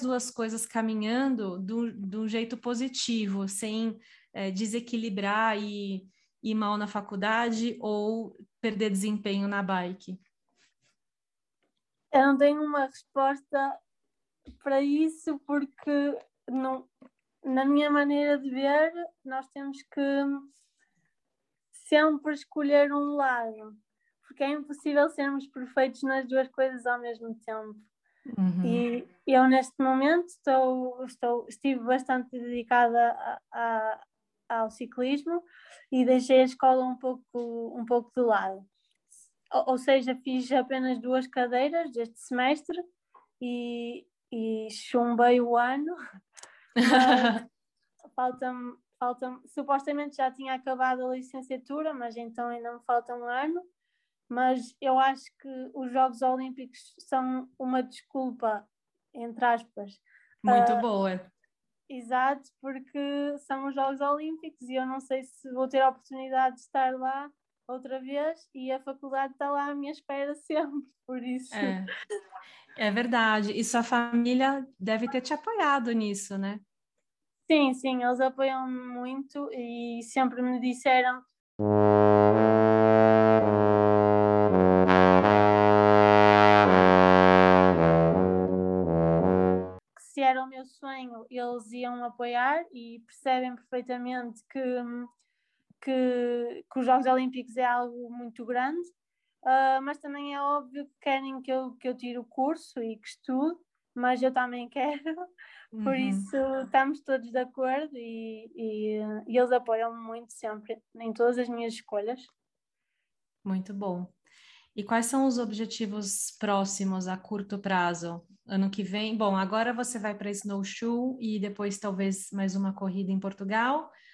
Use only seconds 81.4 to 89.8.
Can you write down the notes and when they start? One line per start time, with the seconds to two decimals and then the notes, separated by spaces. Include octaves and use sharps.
81.60 G#2
82.33 A2
83.42 G#2
84.50 F#2
84.86 F#2
85.22 G#2
86.67 F#2
87.75 E2
88.12 F#2
88.48 F#2
88.84 E2
89.20 F#2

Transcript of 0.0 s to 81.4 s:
duas coisas caminhando do, do jeito positivo, sem é, desequilibrar e ir mal na faculdade ou perder desempenho na bike? Eu não tenho uma resposta para isso, porque não, na minha maneira de ver, nós temos que sempre escolher um lado, porque é impossível sermos perfeitos nas duas coisas ao mesmo tempo. Uhum. E eu, neste momento, estou, estou, estive bastante dedicada a, a, ao ciclismo e deixei a escola um pouco, um pouco de lado. Ou, ou seja, fiz apenas duas cadeiras deste semestre e, e chumbei o ano. falta-me, falta supostamente já tinha acabado a licenciatura, mas então ainda me falta um ano. Mas eu acho que os Jogos Olímpicos são uma desculpa, entre aspas. Muito uh, boa Exato, porque são os Jogos Olímpicos e eu não sei se vou ter a oportunidade de estar lá outra vez e a faculdade está lá à minha espera sempre, por isso. É, é verdade. E sua família deve ter te apoiado nisso, né? Sim, sim, eles apoiam-me muito e sempre me disseram